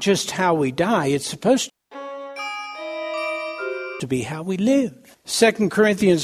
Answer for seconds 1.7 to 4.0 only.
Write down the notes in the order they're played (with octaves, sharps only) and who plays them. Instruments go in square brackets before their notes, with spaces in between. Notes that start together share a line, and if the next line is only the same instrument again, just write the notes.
[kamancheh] C#4
[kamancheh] G#5 [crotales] D#6 D7
[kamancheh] E4 D#5
[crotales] D6 D7
[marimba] F#4 G4 F6 [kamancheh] C5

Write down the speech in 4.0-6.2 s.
to be how we live. 2 Corinthians